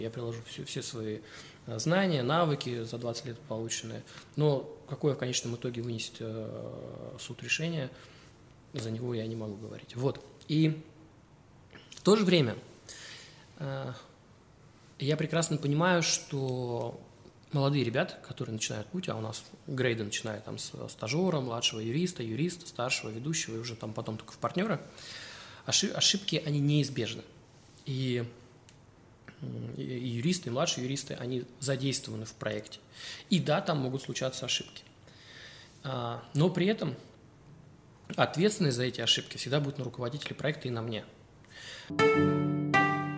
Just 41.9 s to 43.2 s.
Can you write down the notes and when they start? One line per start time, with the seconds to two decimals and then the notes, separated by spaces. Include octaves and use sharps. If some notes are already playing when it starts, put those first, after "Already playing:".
Already playing: G2 E3
41.99 A4
42.13 G2 D3 F#3
42.74 G4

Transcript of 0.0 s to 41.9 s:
Я приложу все, все свои знания, навыки за 20 лет полученные. Но какое в конечном итоге вынесет э, суд решение, за него я не могу говорить. Вот. И в то же время э, я прекрасно понимаю, что молодые ребята, которые начинают путь, а у нас грейды начинают там с стажера, младшего юриста, юриста, старшего, ведущего и уже там потом только в партнера, ошибки, они неизбежны. И, и юристы, и младшие юристы, они задействованы в проекте. И да, там могут случаться ошибки. А, но при этом ответственность за эти ошибки всегда будет на руководителе проекта и на мне–